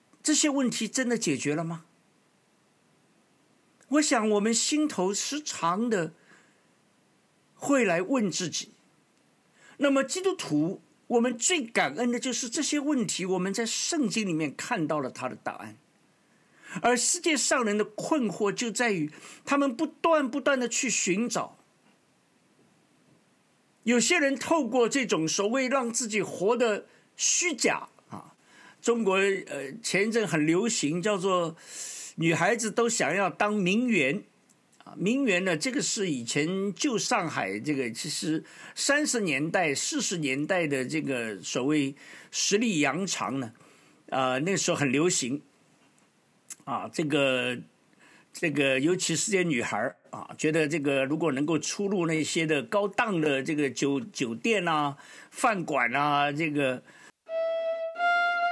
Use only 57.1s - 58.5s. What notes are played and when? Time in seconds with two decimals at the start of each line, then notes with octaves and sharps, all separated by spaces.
57.29 E5
57.98 F5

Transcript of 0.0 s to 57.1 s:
这些问题真的解决了吗？我想，我们心头时常的会来问自己。那么，基督徒，我们最感恩的就是这些问题，我们在圣经里面看到了他的答案。而世界上人的困惑就在于，他们不断不断的去寻找。有些人透过这种所谓让自己活得虚假，中国呃前一阵很流行，叫做。女孩子都想要当名媛，啊，名媛呢？这个是以前旧上海这个，其实三十年代、四十年代的这个所谓实力扬长呢，啊，那时候很流行，啊，这个这个，尤其是这些女孩啊，觉得这个如果能够出入那些的高档的这个酒酒店啊、饭馆啊，这个